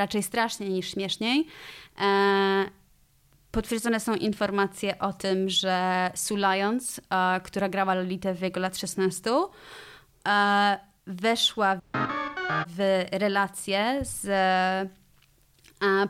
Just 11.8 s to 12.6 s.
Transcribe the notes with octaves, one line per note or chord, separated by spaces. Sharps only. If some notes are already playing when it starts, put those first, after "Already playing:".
C3 G#3 A3 D#4 F4
D4 C#5
F#4 F#5
D#3 G4 D5 F5 G#5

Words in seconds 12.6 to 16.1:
w relację z e,